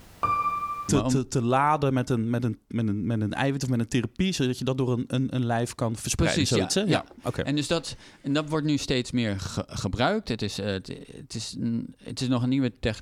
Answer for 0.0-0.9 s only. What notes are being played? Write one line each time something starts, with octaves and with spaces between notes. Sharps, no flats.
D6